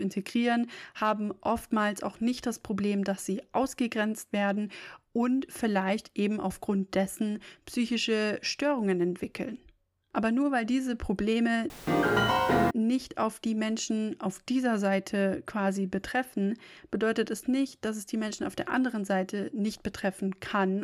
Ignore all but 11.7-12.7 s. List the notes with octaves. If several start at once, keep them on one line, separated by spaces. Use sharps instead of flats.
D#3 F3 G3 D4
A#2 G#3 G#4 F6 G6
B1 B5 F6 A#6 F#7
C5 F#5 A#5 B5
F1 E2 G#3 F4 B5 A#6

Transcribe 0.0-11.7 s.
integrieren, haben oftmals auch nicht das Problem, dass sie ausgegrenzt werden werden und vielleicht eben aufgrund dessen psychische Störungen entwickeln. Aber nur weil diese Probleme